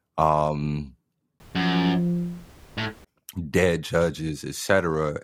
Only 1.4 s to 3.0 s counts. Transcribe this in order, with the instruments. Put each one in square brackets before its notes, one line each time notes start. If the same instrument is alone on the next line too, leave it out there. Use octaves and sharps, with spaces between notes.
[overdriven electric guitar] F#2 [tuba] F3
[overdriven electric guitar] A2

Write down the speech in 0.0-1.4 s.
um,